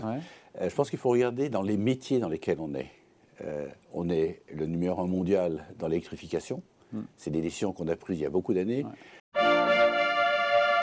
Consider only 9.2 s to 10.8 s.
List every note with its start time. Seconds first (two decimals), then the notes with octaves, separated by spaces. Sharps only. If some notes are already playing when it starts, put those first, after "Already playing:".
9.37 F3 A#3 D4 D5 F5
9.67 D5 F5
9.96 D5 F5